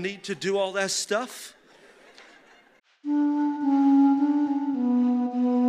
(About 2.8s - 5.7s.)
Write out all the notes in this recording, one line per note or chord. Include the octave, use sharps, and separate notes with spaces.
D4
C#4
D4
C#4
B3
B3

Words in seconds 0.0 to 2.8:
need to do all that stuff.